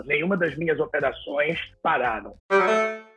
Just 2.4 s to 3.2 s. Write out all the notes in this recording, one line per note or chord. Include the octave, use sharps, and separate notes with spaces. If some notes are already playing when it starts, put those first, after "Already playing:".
G3
F#3
A3